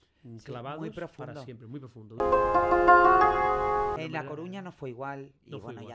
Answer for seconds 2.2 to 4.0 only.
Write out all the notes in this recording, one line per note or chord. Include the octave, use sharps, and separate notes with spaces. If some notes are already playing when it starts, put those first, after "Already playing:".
Already playing: G#3 C4 F4 G#4
C5
F4
F4
F4
F#4
G#4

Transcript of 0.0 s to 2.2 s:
Sí, clavados muy profundo. para siempre, muy profundo.